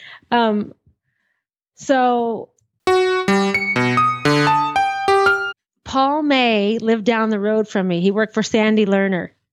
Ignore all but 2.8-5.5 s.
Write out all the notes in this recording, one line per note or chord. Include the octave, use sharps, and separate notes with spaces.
F#4
G3
C#7
B2
D#6
D3
A5
G5
G4
F6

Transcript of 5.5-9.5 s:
Paul May lived down the road from me. He worked for Sandy Lerner